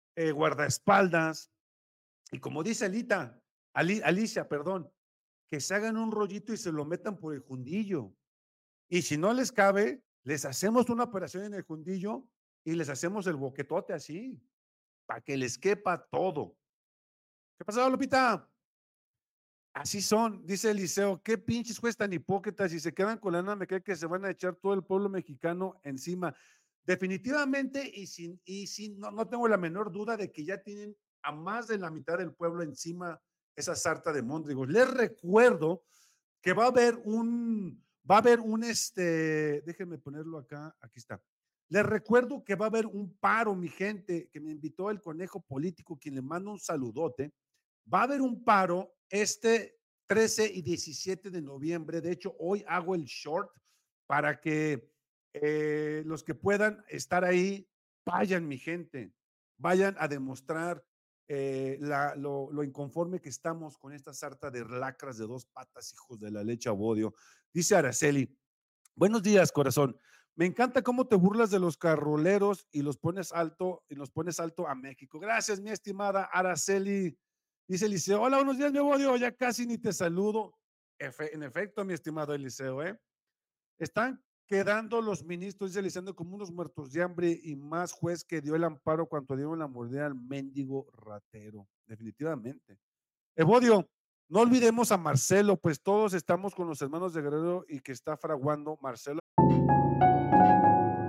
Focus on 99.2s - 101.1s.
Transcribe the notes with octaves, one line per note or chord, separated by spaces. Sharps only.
E2 C#3 F#3 C4 A5
G#5
F#5
G#2 F#3 C4 D#4 G#5
F#5
G#5
G#5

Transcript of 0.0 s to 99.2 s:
eh, guardaespaldas. Y como dice Alita, Alicia, perdón, que se hagan un rollito y se lo metan por el jundillo. Y si no les cabe, les hacemos una operación en el jundillo y les hacemos el boquetote así, para que les quepa todo. ¿Qué pasó, Lupita? Así son, dice Eliseo, qué pinches cuestan hipócritas y se quedan con la nada, me cree que se van a echar todo el pueblo mexicano encima. Definitivamente, y, sin, y sin, no, no tengo la menor duda de que ya tienen a más de la mitad del pueblo encima esa sarta de Móndrigos. Les recuerdo que va a haber un, va a haber un, este, déjenme ponerlo acá, aquí está. Les recuerdo que va a haber un paro, mi gente, que me invitó el conejo político, quien le manda un saludote. Va a haber un paro este 13 y 17 de noviembre. De hecho, hoy hago el short para que eh, los que puedan estar ahí, vayan, mi gente, vayan a demostrar eh, lo, inconforme que estamos con esta sarta de lacras de dos patas, hijos de la leche a bodio. Dice Araceli, Buenos días, corazón. Me encanta cómo te burlas de los carroleros y los pones alto y los pones alto a México. Gracias, mi estimada Araceli. Dice Eliseo, hola, buenos días, mi odio. Ya casi ni te saludo. en efecto, mi estimado Eliseo, ¿eh? Están quedando los ministros, dice Eliseo, como unos muertos de hambre y más juez que dio el amparo cuando dieron la mordida al mendigo ratero. Definitivamente. Evodio, no olvidemos a Marcelo, pues todos estamos con los hermanos de Guerrero y que está fraguando Marcelo.